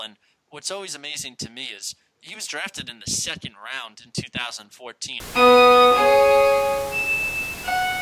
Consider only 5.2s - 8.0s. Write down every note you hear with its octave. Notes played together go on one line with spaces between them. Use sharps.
B3 D#6
G#4 C#5
E7
F#5